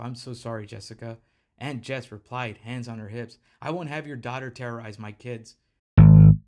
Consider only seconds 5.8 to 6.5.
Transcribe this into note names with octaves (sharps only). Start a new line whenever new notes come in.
G#1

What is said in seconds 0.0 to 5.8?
I'm so sorry, Jessica. Aunt Jess replied, hands on her hips, I won't have your daughter terrorize my kids.